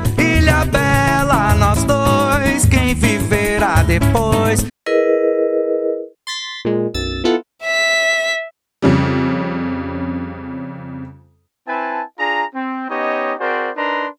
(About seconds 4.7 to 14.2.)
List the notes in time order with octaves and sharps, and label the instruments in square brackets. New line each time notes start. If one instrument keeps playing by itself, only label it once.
[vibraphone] E4 G#4 A#4 B4 D#5
[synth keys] C6 A6 B6
A#2 G#3
B1 F#2 E6 A6
B3 E4 F4 A4 F#5
[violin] E5 B6
[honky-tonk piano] F2 C#3 G3
[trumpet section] C4 E4 B4 G#5 A5
D4 F4 G#4 A#5
C4
B3 C#4 D#4 G4 C#5 D#5
C4 F#4 G#4 A#4 C5 D5
D4 D#4 A#4 B4 A#5 C6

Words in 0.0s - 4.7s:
Ilha bela, nós dois Quem viverá depois?